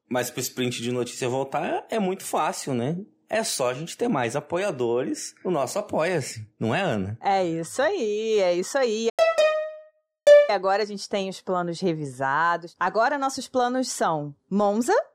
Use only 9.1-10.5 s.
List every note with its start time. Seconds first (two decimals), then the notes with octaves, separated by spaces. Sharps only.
9.19 E5
9.38 D#5
10.27 D5